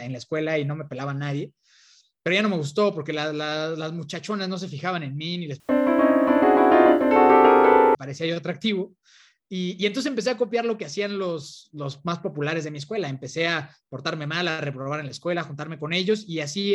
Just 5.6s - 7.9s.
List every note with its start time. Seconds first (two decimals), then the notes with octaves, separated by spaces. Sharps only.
5.69 C4 D4
5.87 E4
5.99 C#4 D#4
6.27 D4 E4
6.42 F#4 G#4
6.57 E4 F#4
6.71 D#4 F4
6.86 D4 E4
7.01 C4 D4
7.11 A4
7.16 F#4 G#4
7.29 G4 A4
7.44 G#4 A#4
7.64 A4 B4